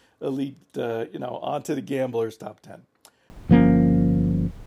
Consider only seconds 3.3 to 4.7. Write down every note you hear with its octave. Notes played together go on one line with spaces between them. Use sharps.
G1 F3 A#3 C#4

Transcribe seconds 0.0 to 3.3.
elite, uh, you know, onto the gamblers top 10.